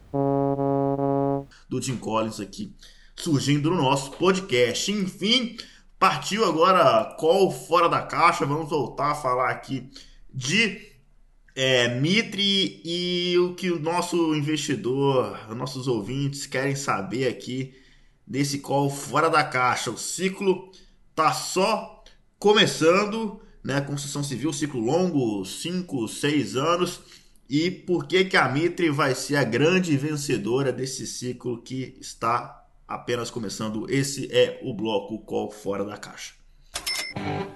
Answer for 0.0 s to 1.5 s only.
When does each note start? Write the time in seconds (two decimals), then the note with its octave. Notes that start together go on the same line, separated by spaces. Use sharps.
0.14 C#3
0.56 C#3
0.98 C#3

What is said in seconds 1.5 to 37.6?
do Jim Collins aqui, surgindo no nosso podcast. Enfim, partiu agora call fora da caixa, vamos voltar a falar aqui de é, Mitre e o que o nosso investidor, nossos ouvintes querem saber aqui desse call fora da caixa. O ciclo tá só começando, né? Construção civil, ciclo longo, 5, 6 anos. E por que, que a Mitre vai ser a grande vencedora desse ciclo que está apenas começando? Esse é o bloco Call Fora da Caixa.